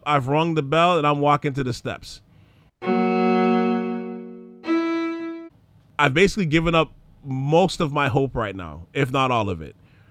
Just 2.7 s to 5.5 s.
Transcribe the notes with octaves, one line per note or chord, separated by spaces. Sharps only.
F#3 A#3
E4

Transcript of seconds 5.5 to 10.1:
I've basically given up most of my hope right now, if not all of it